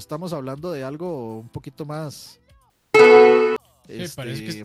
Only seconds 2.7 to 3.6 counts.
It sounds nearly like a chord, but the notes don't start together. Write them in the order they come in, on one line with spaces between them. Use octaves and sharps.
A4 B3 F#4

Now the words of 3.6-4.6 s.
este,